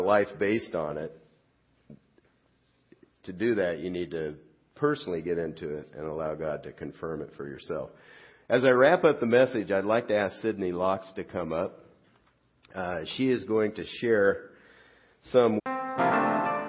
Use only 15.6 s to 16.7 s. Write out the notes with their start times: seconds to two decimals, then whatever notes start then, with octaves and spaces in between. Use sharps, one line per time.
15.66 C4
15.98 C3 F3 A#3 E4 F4
16.11 C3 A3 C4 D4 A5
16.45 D5 A5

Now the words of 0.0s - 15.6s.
life based on it. To do that, you need to personally get into it and allow God to confirm it for yourself. As I wrap up the message, I'd like to ask Sydney Locks to come up. Uh, she is going to share some